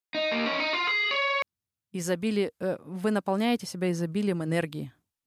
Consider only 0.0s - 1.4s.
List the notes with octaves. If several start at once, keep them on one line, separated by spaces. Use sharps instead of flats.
D#4
A#3
C#4
D#4
F4
G#4
C#5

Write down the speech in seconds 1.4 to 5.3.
изобилие, э, вы наполняете себя изобилием энергии.